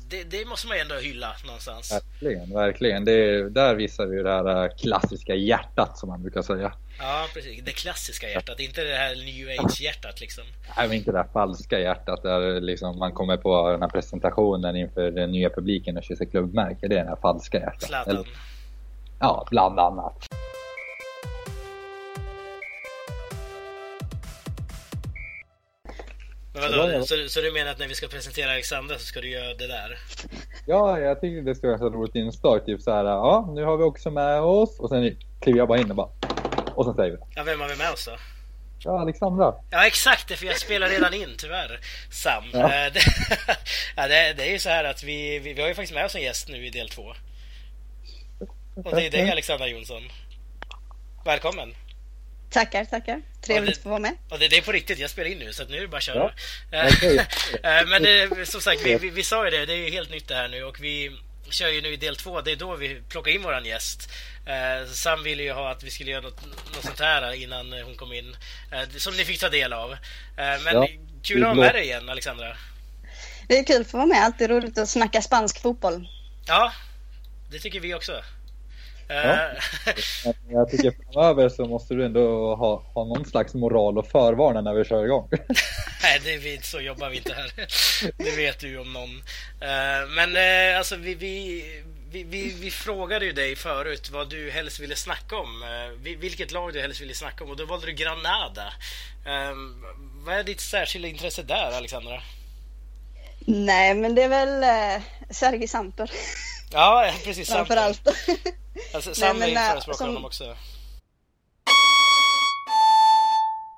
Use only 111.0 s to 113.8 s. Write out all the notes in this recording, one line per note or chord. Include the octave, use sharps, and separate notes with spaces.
C#6
A5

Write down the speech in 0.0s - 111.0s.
Det, det måste man ju ändå hylla någonstans. Verkligen, verkligen. Det, där visar vi det här eh, klassiska hjärtat som man brukar säga. Ja, precis. Det klassiska hjärtat, inte det här new age-hjärtat liksom. Nej, men inte det här falska hjärtat där liksom man kommer på den här presentationen inför den nya publiken och kysser klubbmärke. Det är det här falska hjärtat. Zlatan. Ja, bland annat. Vadå, så, så du menar att när vi ska presentera Alexandra så ska du göra det där? Ja, jag tycker det ska vara ett roligt inslag. Typ så här, ja, nu har vi också med oss. Och sen kliver jag bara in och bara... Och sen säger vi Ja, vem har vi med oss då? Ja, Alexandra. Ja, exakt det, för jag spelar redan in tyvärr. Sam. Ja. Eh, det, ja, det, det, är ju så här att vi, vi, vi har ju faktiskt med oss en gäst nu i del två. Och det är dig Alexandra Jonsson. Välkommen! Tackar, tackar. Trevligt att få vara med. Och det, det, är på riktigt, jag spelar in nu så nu är det bara att köra. Ja. Okay. Eh, men det, som sagt, vi, vi, vi, sa ju det, det är ju helt nytt det här nu och vi kör ju nu i del två. Det är då vi plockar in våran gäst. Eh, Sam ville ju ha att vi skulle göra något, något sånt här innan hon kom in. Eh, som ni fick ta del av. Eh, men ja, kul att ha med dig igen, Alexandra. Det är kul att få vara med. Alltid roligt att snacka spansk fotboll. Ja, det tycker vi också. Ja. Jag tycker framöver så måste du ändå ha, ha någon slags moral och förvarna när vi kör igång. Nej, det är vi, så jobbar vi inte här. Det vet du ju om någon. Eh, men eh, alltså vi, vi, vi, vi, vi, frågade ju dig förut vad du helst ville snacka om. Eh, vilket lag du helst ville snacka om och då valde du Granada. Vad är ditt särskilda intresse där, Alexandra? Nej, men det är väl Sergej Samper. Ja, precis. Framförallt. Alltså, Sam nej, men, förespråkar som, honom också.